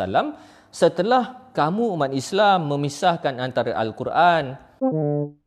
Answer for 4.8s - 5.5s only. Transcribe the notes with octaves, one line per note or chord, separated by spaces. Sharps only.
C4
D#3
D3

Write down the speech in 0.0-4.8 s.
setelah kamu umat Islam memisahkan antara al-Quran